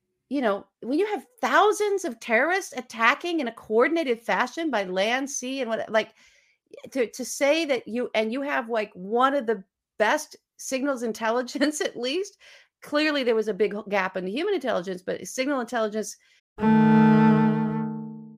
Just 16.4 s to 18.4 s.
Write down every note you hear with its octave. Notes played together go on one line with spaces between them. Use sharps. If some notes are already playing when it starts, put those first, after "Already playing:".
D#3 A3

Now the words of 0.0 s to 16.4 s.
you know, when you have thousands of terrorists attacking in a coordinated fashion by land, sea, and what like to, to say that you and you have like one of the best signals intelligence at least clearly there was a big gap in the human intelligence but signal intelligence